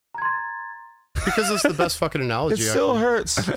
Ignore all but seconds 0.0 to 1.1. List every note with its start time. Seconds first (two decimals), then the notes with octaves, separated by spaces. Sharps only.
0.15 A#5
0.18 G#6
0.22 C6
0.25 A6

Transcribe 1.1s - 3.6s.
because it's the best fucking analogy. It still hurts.